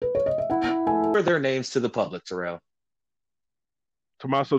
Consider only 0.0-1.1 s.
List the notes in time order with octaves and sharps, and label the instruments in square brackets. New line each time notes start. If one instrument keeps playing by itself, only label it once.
[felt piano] B4
C#5
D#5
E5
[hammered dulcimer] E4 [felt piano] F#5
[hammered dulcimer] E4
[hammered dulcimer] A3 [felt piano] G#5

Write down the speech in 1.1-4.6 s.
are their names to the public, Terrell? Tommaso